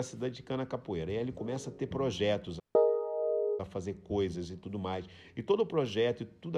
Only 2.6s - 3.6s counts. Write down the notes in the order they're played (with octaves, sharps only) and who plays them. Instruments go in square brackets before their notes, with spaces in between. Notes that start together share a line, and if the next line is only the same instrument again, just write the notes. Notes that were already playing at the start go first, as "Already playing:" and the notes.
[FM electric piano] G#4 A#4 D#5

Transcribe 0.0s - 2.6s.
se dedicando à capoeira, e aí ele começa a ter projetos,